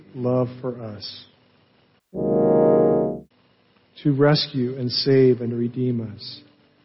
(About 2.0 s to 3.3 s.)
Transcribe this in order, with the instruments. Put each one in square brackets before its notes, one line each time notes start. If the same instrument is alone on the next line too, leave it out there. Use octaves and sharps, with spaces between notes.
[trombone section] C#2 C3 D#3 F#3 G#3 A#3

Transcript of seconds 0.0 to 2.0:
love for us,